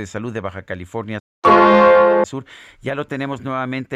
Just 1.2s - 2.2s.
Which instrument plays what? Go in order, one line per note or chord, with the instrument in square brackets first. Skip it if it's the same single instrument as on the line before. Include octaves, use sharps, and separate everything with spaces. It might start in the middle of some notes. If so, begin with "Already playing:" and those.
[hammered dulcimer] F3 A4 [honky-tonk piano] G#3 C#6 [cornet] F4 [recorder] C5